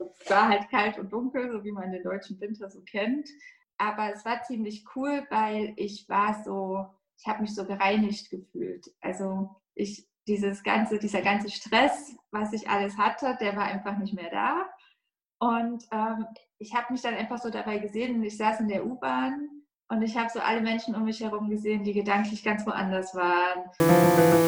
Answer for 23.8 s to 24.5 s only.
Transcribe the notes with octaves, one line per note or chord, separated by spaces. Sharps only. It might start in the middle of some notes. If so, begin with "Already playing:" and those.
Already playing: D3 E3
F3
F3
E3
E3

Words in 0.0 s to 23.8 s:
war halt kalt und dunkel, so wie man den deutschen Winter so kennt. Aber es war ziemlich cool, weil ich war so, ich habe mich so gereinigt gefühlt. Also ich, dieses ganze, dieser ganze Stress, was ich alles hatte, der war einfach nicht mehr da. Und ähm, ich habe mich dann einfach so dabei gesehen, ich saß in der U-Bahn und ich habe so alle Menschen um mich herum gesehen, die gedanklich ganz woanders waren,